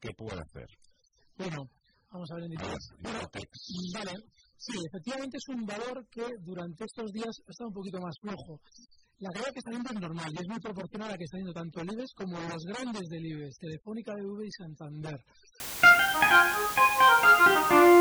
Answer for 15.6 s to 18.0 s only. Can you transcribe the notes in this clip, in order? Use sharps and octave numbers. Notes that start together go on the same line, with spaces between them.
F5
G5
D#4
G#5
F4 G5
G#5
G#4
C5 G#5
C5 G5
A#4
G#4 F5
F4
G4
D#4
D4 F4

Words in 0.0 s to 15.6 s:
¿Qué puede hacer? Bueno, vamos a ver Inditex. vale, Sí, efectivamente es un valor que durante estos días está un poquito más flojo. La caída que está viendo es normal y es muy proporcional a la que está viendo tanto el IBEX como los grandes del IBEX, Telefónica, BV y Santander.